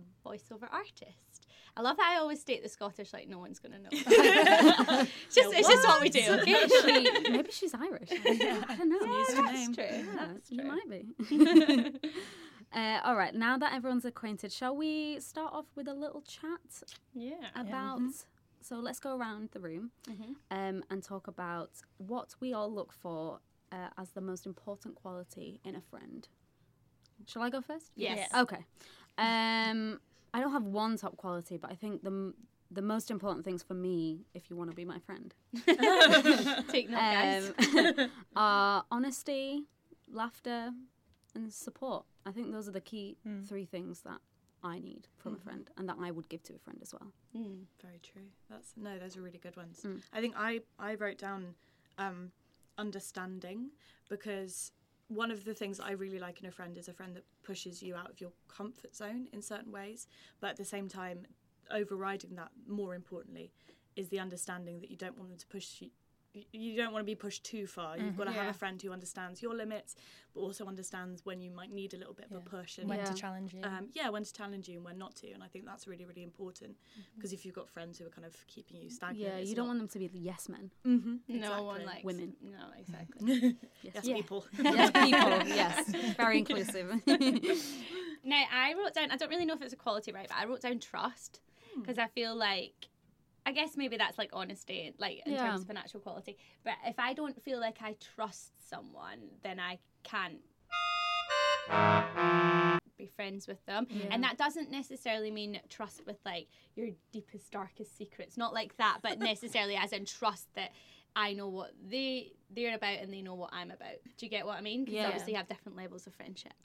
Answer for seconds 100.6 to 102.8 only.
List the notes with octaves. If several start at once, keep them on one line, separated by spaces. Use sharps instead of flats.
F5 D#6
C5 D5 F#6 A#6
G#2 E3
E3 F3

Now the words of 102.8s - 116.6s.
be friends with them. And that doesn't necessarily mean trust with like your deepest, darkest secrets. Not like that, but necessarily as in trust that I know what they they're about and they know what I'm about. Do you get what I mean? Because Yeah. obviously you have different levels of friendship.